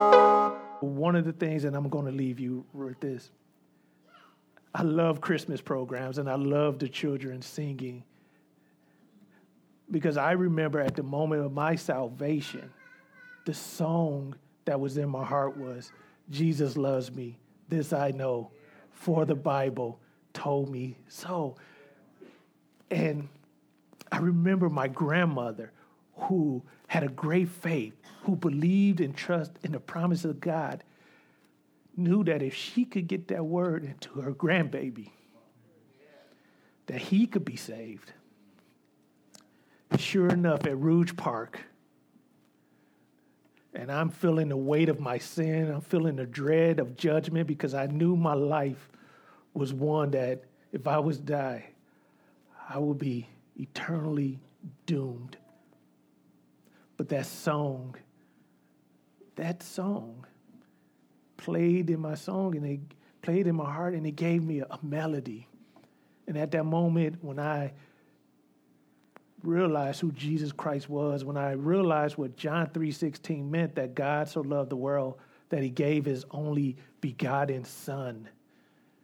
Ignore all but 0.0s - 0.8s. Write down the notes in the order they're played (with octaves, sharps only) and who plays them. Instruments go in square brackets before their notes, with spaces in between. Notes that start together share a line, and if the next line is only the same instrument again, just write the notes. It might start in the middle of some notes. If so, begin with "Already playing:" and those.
Already playing: [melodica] G#3 C#4 G#4
[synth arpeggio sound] B4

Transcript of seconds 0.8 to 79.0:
one of the things, and I'm going to leave you with this I love Christmas programs and I love the children singing because I remember at the moment of my salvation, the song that was in my heart was Jesus loves me. This I know, for the Bible told me so. And I remember my grandmother who had a great faith, who believed and trust in the promise of God, knew that if she could get that word into her grandbaby, that he could be saved. Sure enough, at Rouge Park, and I'm feeling the weight of my sin. I'm feeling the dread of judgment because I knew my life was one that if I was die, I will be eternally doomed. But that song, that song played in my song and it played in my heart and it gave me a, a melody. And at that moment when I realized who Jesus Christ was, when I realized what John 3:16 meant that God so loved the world that he gave his only begotten son